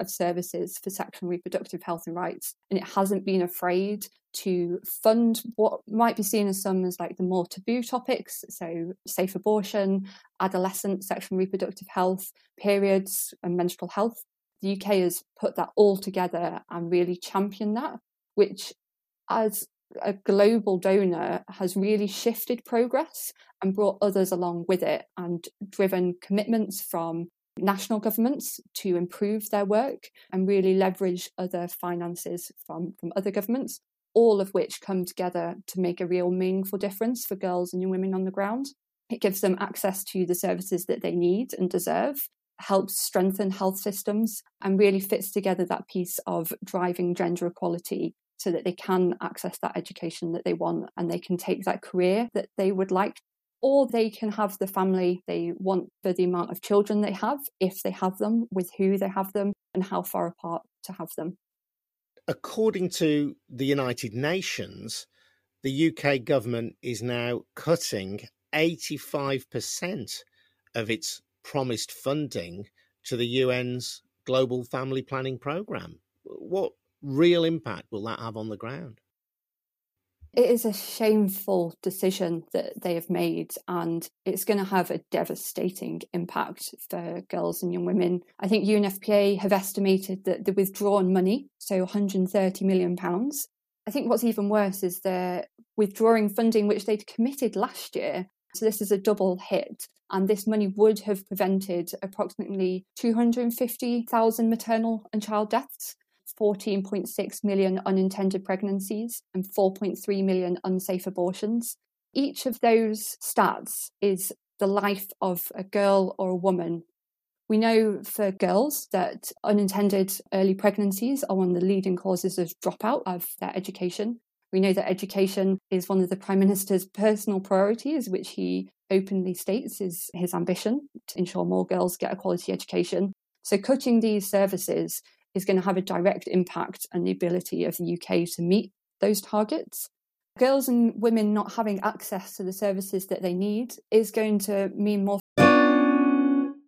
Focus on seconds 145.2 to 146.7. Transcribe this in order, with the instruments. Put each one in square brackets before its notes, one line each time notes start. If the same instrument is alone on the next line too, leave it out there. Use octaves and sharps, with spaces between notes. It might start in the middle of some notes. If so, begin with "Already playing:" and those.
[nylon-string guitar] B3 C#4 D4 F4 D5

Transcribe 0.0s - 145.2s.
of services for sexual and reproductive health and rights. And it hasn't been afraid to fund what might be seen as some as like the more taboo topics. So safe abortion, adolescent sexual and reproductive health, periods and menstrual health. The UK has put that all together and really championed that, which as a global donor has really shifted progress and brought others along with it and driven commitments from national governments to improve their work and really leverage other finances from, from other governments, all of which come together to make a real meaningful difference for girls and young women on the ground. It gives them access to the services that they need and deserve, helps strengthen health systems, and really fits together that piece of driving gender equality so that they can access that education that they want and they can take that career that they would like. Or they can have the family they want for the amount of children they have if they have them with who they have them and how far apart to have them. According to the united nations the uk government is now cutting 85% of its promised funding to the un's global family planning program what real impact will that have on the ground? It is a shameful decision that they have made, and it's going to have a devastating impact for girls and young women. I think UNFPA have estimated that the withdrawn money, so 130 million pounds. I think what's even worse is they're withdrawing funding which they'd committed last year. So this is a double hit. And this money would have prevented approximately 250,000 maternal and child deaths. 14.6 million unintended pregnancies and 4.3 million unsafe abortions. Each of those stats is the life of a girl or a woman. We know for girls that unintended early pregnancies are one of the leading causes of dropout of their education. We know that education is one of the Prime Minister's personal priorities, which he openly states is his ambition to ensure more girls get a quality education. So, cutting these services is going to have a direct impact on the ability of the UK to meet those targets. Girls and women not having access to the services that they need is going to mean more